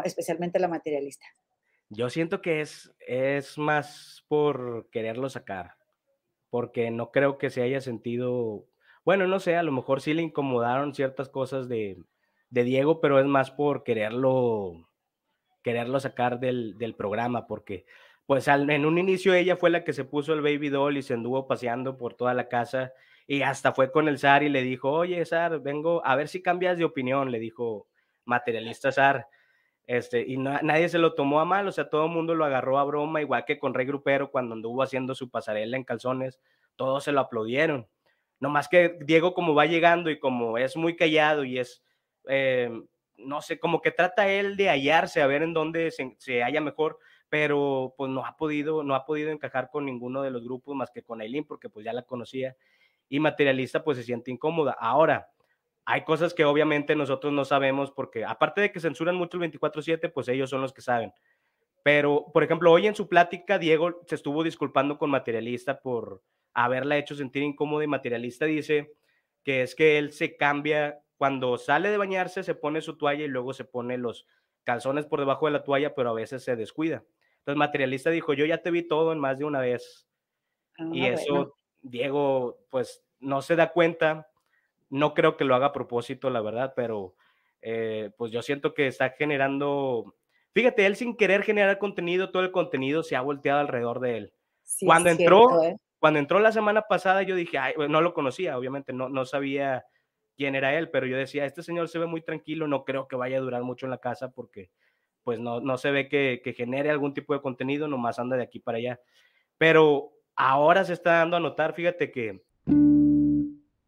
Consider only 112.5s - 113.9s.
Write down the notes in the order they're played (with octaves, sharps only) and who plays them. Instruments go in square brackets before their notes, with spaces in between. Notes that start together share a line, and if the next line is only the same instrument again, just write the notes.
[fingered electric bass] D2 A#3 D4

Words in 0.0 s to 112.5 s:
Especialmente la materialista. Yo siento que es, es más por quererlo sacar porque no creo que se haya sentido, bueno, no sé, a lo mejor sí le incomodaron ciertas cosas de, de Diego, pero es más por quererlo, quererlo sacar del, del programa, porque pues en un inicio ella fue la que se puso el baby doll y se anduvo paseando por toda la casa y hasta fue con el zar y le dijo, oye zar, vengo a ver si cambias de opinión, le dijo materialista zar. Este, y nadie se lo tomó a mal, o sea, todo el mundo lo agarró a broma, igual que con Rey Grupero cuando anduvo haciendo su pasarela en calzones, todos se lo aplaudieron. No más que Diego como va llegando y como es muy callado y es, eh, no sé, como que trata él de hallarse, a ver en dónde se, se halla mejor, pero pues no ha podido, no ha podido encajar con ninguno de los grupos más que con Aileen, porque pues ya la conocía, y materialista pues se siente incómoda. Ahora, hay cosas que obviamente nosotros no sabemos, porque aparte de que censuran mucho el 24/7, pues ellos son los que saben. Pero, por ejemplo, hoy en su plática, Diego se estuvo disculpando con materialista por haberla hecho sentir incómoda y materialista dice que es que él se cambia cuando sale de bañarse, se pone su toalla y luego se pone los calzones por debajo de la toalla, pero a veces se descuida. Entonces, materialista dijo, yo ya te vi todo en más de una vez. Ah, y eso, Diego, pues no se da cuenta. No creo que lo haga a propósito, la verdad, pero eh, pues yo siento que está generando, fíjate, él sin querer generar contenido, todo el contenido se ha volteado alrededor de él. cuando entró, ¿eh? cuando entró la semana pasada, yo dije, no lo conocía, obviamente, no, no sabía quién era él, pero yo decía, este señor se ve muy tranquilo, no creo que vaya a durar mucho en la casa porque pues no, no se ve que, genere algún tipo de contenido, nomás anda de aquí para allá. Pero ahora se está dando a notar, fíjate que